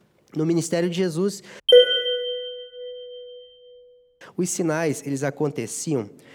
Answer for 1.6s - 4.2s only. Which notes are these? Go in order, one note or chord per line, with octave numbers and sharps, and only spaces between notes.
B4 G7